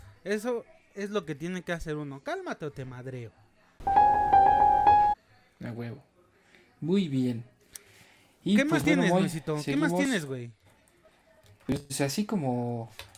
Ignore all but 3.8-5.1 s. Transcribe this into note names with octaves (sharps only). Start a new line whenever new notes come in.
G5
G#5
G#5
G5
G#5
G#5
G#5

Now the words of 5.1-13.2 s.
A huevo. Muy bien. Y, ¿Qué pues, más bueno, tienes, Luisito? ¿Qué más tienes, güey? Pues así como,